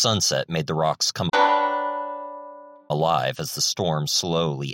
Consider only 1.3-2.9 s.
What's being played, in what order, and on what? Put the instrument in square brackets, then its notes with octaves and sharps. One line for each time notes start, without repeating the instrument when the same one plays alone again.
[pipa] F#3 G3 D4 B4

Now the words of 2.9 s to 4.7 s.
alive as the storm slowly